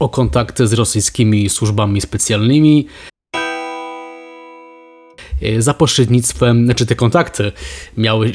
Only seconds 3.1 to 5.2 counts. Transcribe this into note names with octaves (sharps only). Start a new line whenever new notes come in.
B3 E4 G5 G6